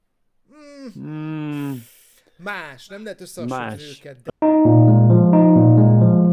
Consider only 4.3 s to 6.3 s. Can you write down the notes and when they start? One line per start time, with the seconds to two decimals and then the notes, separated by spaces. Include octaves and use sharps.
4.42 D#4
4.65 A#2
4.88 G#3
5.10 F3
5.33 D#4
5.56 A#2
5.78 G#3
6.01 F3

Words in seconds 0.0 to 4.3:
Mm. Mm. Más, nem lehet összehasonlítani őket, de...